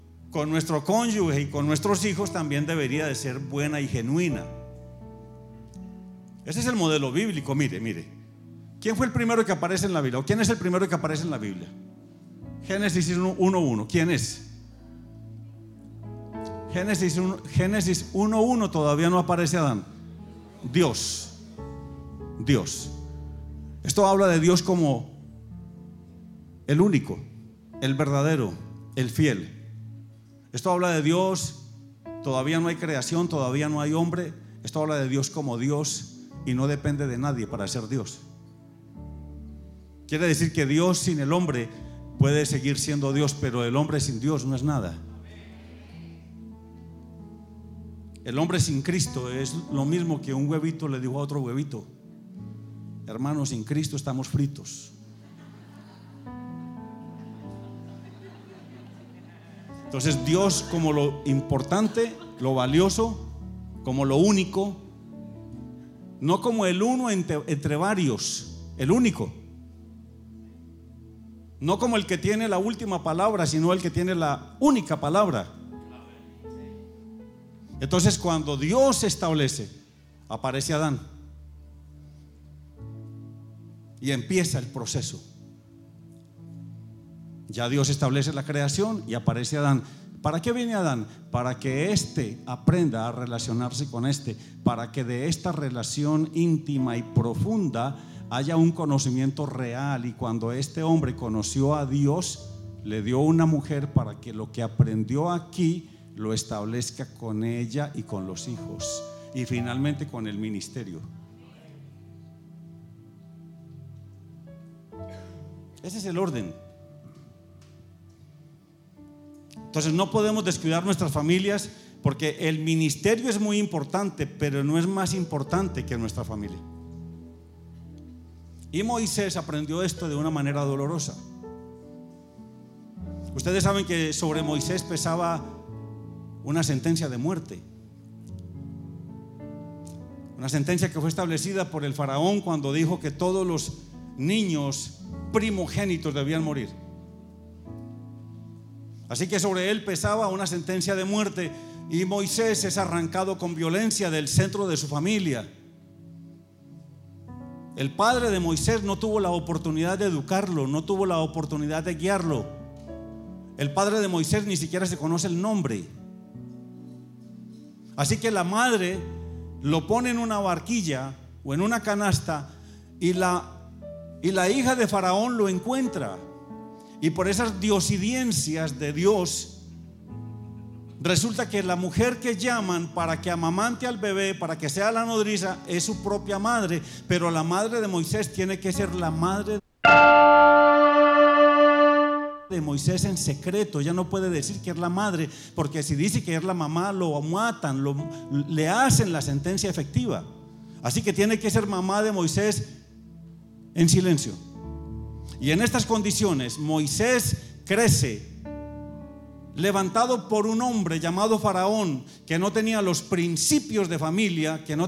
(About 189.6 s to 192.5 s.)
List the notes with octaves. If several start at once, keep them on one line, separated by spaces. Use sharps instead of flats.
D4 F5 A5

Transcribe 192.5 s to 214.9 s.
de Moisés en secreto. Ya no puede decir que es la madre, porque si dice que es la mamá, lo matan, lo, le hacen la sentencia efectiva. Así que tiene que ser mamá de Moisés en silencio. Y en estas condiciones, Moisés crece levantado por un hombre llamado Faraón, que no tenía los principios de familia, que no